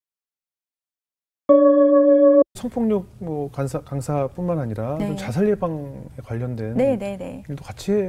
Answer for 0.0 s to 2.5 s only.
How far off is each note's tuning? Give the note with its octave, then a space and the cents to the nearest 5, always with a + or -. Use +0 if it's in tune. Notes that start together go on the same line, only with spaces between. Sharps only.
D4 +0 C#5 +20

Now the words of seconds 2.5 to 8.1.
성폭력 뭐 강사, 강사뿐만 아니라 네. 좀 자살 예방에 관련된 네, 네, 네. 일도 같이